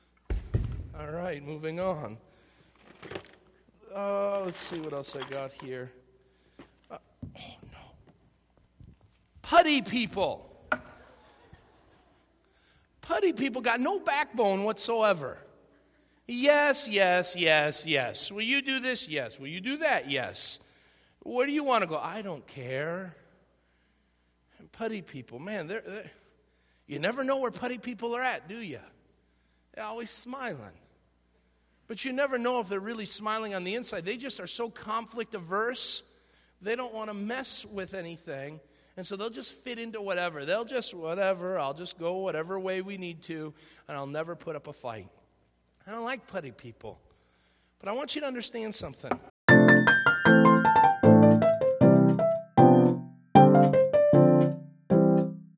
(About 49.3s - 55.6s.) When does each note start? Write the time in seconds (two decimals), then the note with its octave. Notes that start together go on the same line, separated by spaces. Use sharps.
49.49 C3 F3 A3 D4 A6
49.68 A6
49.87 G6
50.06 F6
50.25 E3 A3 C4 G6
50.45 C6
50.65 A5
50.76 A5
50.84 G5
51.03 A2 E3 A3 D4 C5
51.23 D5
51.42 E5
51.61 C5
51.81 C3 E3 G3 D5
52.19 E5
52.57 C3 F3 B3 D4 G5
53.35 D3 G3 C4 G5
53.55 F5
53.73 C5
53.93 D5
54.13 D3 F3 C4
54.90 E3 G3 C4